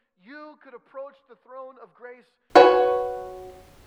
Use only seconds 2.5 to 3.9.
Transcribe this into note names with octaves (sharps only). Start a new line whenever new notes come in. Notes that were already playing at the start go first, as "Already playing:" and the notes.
F#4 B4 C#5 G#5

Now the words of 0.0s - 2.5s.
you could approach the throne of grace